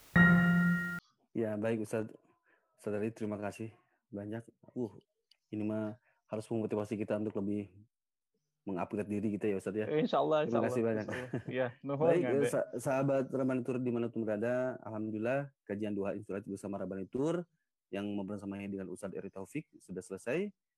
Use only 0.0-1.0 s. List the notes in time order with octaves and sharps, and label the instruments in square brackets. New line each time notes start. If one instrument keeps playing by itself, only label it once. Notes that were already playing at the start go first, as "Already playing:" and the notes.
[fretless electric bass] F3 [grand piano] F6 A#6